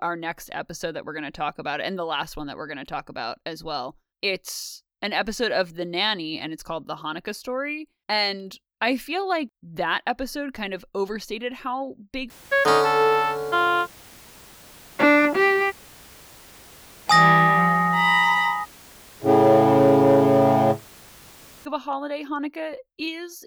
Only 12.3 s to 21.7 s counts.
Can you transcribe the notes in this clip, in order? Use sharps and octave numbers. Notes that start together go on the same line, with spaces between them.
C#5
D3 C#4 D#4
A4
F4
D4
G4
E3 G3 G#5 D#6 A#6
F3
A#5 B5
A2 C#3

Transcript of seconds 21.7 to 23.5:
of a holiday Hanukkah is